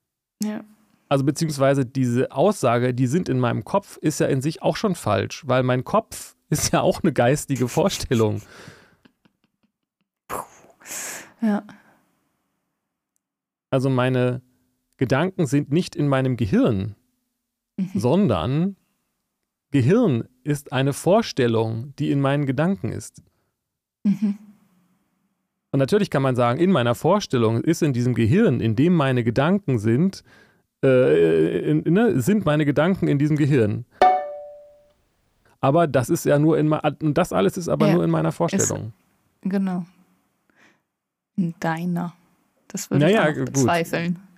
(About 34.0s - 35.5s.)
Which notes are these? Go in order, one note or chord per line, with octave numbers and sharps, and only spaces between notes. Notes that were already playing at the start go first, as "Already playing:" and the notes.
D5 F#5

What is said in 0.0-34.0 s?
Ja. Also beziehungsweise diese Aussage, die sind in meinem Kopf, ist ja in sich auch schon falsch, weil mein Kopf ist ja auch eine geistige Vorstellung. Ja. Also meine Gedanken sind nicht in meinem Gehirn, sondern Gehirn ist eine Vorstellung, die in meinen Gedanken ist. Mhm. Und natürlich kann man sagen, in meiner Vorstellung ist in diesem Gehirn, in dem meine Gedanken sind, äh, in, ne, sind meine Gedanken in diesem Gehirn.